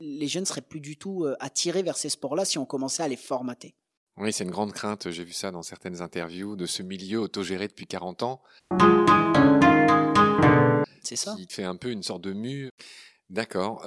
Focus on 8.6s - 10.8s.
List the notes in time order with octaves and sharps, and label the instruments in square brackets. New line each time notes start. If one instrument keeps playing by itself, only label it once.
[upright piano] F#3
[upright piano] F3 [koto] G#3
[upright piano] E3 [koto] G#3
[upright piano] D3 [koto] C#4
[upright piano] D#3 [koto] F4
[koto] G#3
G#3
[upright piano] D#3
[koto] B2 [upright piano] D3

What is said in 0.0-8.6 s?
Les jeunes seraient plus du tout euh, attirés vers ces sports-là si on commençait à les formater. Oui, c'est une grande crainte. J'ai vu ça dans certaines interviews de ce milieu autogéré depuis 40 ans.